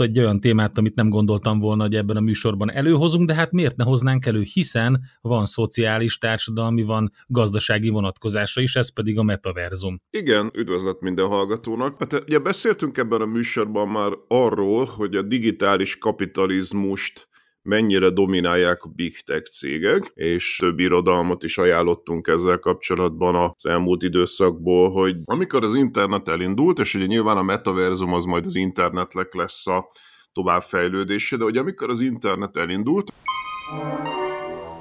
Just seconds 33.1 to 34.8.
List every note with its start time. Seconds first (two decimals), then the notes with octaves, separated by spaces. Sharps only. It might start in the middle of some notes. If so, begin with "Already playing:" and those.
33.26 C6 D#6 C#7
33.66 D3 D#3 C4
34.05 F#4 D5 A#5 C6
34.40 E2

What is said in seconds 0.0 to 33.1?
egy olyan témát, amit nem gondoltam volna, hogy ebben a műsorban előhozunk, de hát miért ne hoznánk elő, hiszen van szociális, társadalmi, van gazdasági vonatkozása is, ez pedig a metaverzum. Igen, üdvözlet minden hallgatónak. Hát ugye beszéltünk ebben a műsorban már arról, hogy a digitális kapitalizmust mennyire dominálják a big tech cégek, és több irodalmat is ajánlottunk ezzel kapcsolatban az elmúlt időszakból, hogy amikor az internet elindult, és ugye nyilván a metaverzum az majd az internetnek lesz a továbbfejlődése, de hogy amikor az internet elindult,